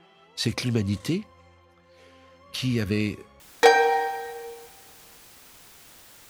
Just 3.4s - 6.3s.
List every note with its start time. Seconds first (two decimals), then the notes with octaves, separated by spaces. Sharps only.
3.63 A#4 G5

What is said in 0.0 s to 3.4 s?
C'est que l'humanité, qui avait,